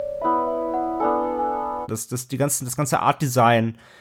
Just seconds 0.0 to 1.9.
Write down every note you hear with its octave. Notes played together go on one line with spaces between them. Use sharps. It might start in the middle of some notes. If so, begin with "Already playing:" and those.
Already playing: C#5 D5
B3 E4 B4 E5
E5
F#5
B3 D4 A4 G#5
G#5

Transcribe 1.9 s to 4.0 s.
Das, das, die ganzen, das ganze Art-Design